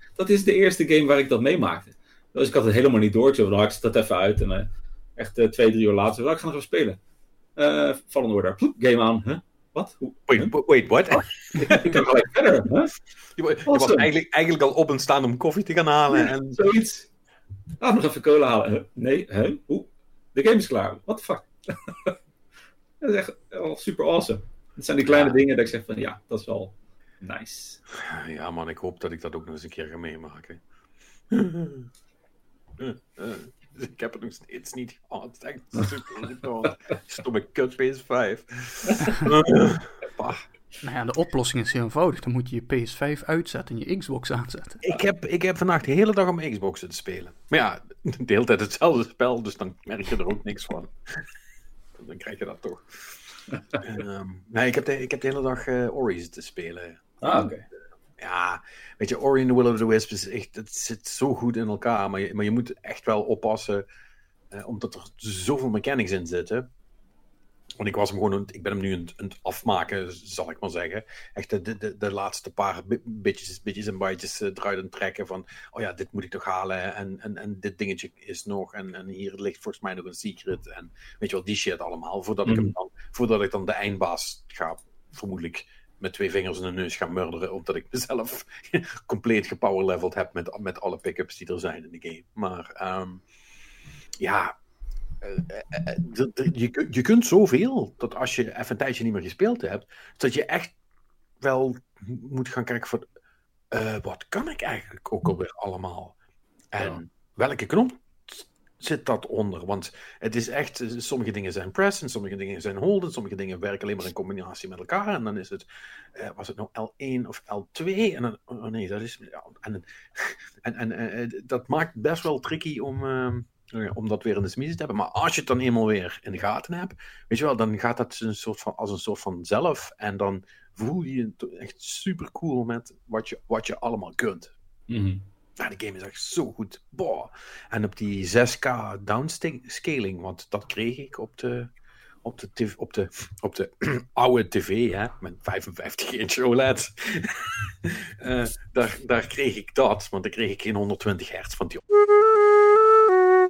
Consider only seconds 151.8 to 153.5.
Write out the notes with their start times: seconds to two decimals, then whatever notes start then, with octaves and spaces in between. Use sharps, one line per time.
151.90 G#4
152.07 G#4
152.22 A4
152.36 G#4
152.76 A4
153.09 F#4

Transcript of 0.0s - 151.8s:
Dat is de eerste game waar ik dat meemaakte. Dus ik had het helemaal niet door. Dan ik dat even uit. En uh, echt uh, twee, drie uur later. Wel, ik ga nog even spelen. Uh, Fallen Order. Ploep, game aan. Huh? Wat? Wait, what? Oh, ik kan gelijk verder. Huh? Je, je was eigenlijk, eigenlijk al op en staan om koffie te gaan halen. Ja, en... Zoiets. Ah, nog even cola halen. Nee, hè? De game is klaar. What the fuck? dat is echt wel super awesome. Het zijn die kleine ja. dingen dat ik zeg van ja, dat is wel nice. Ja man, ik hoop dat ik dat ook nog eens een keer ga meemaken. ik heb het nog steeds niet gehad. Het is echt super Stomme kut PS5. Nou ja, de oplossing is heel eenvoudig. Dan moet je je PS5 uitzetten en je Xbox aanzetten. Ik heb, ik heb vandaag de hele dag op mijn Xbox te spelen. Maar ja, de hele tijd hetzelfde spel, dus dan merk je er ook niks van. Dan krijg je dat toch. um, nee, ik heb, de, ik heb de hele dag uh, Ori te spelen. Ah, oké. Okay ja, weet je, Ori and the Will of the Wisp is echt, het zit zo goed in elkaar, maar je, maar je moet echt wel oppassen, eh, omdat er zoveel mechanics in zitten. Want ik was hem gewoon, ik ben hem nu aan het afmaken, zal ik maar zeggen. Echt de, de, de laatste paar bitjes, bitjes en bytes uh, eruit aan trekken van, oh ja, dit moet ik toch halen en, en, en dit dingetje is nog en, en hier ligt volgens mij nog een secret en weet je wel, die shit allemaal, voordat, ik, hem mm. dan, voordat ik dan de eindbaas ga, vermoedelijk met twee vingers in de neus gaan murderen, omdat ik mezelf compleet gepowerleveld heb met, met alle pick-ups die er zijn in de game. Maar um, ja, uh, uh, uh, je, je kunt zoveel dat als je even een tijdje niet meer gespeeld hebt, dat je echt wel moet gaan kijken van wat kan ik eigenlijk ook alweer allemaal? En ja. welke knop zit dat onder. Want het is echt, sommige dingen zijn press en sommige dingen zijn hold en sommige dingen werken alleen maar in combinatie met elkaar. En dan is het, uh, was het nou L1 of L2? En dan, oh nee, dat is, en, en, en uh, dat maakt best wel tricky om, uh, om dat weer in de smies te hebben. Maar als je het dan eenmaal weer in de gaten hebt, weet je wel, dan gaat dat een soort van, als een soort van zelf. En dan voel je je echt super cool met wat je, wat je allemaal kunt. -hmm. Nou, de game is echt zo goed. Boah. En op die 6K downscaling, want dat kreeg ik op de, op de, op de, op de oude tv, hè, met 55 inch OLED, uh, daar, daar kreeg ik dat, want dan kreeg ik geen 120 hertz, want die,